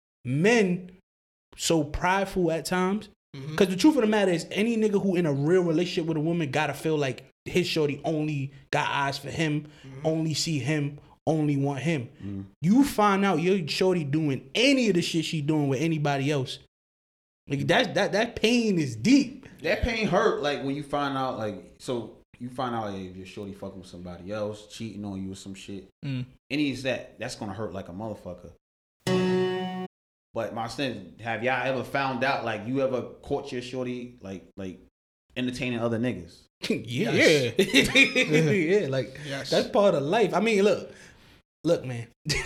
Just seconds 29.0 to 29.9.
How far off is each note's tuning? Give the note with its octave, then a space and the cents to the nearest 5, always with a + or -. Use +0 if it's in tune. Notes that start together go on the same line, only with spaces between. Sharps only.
F#3 -5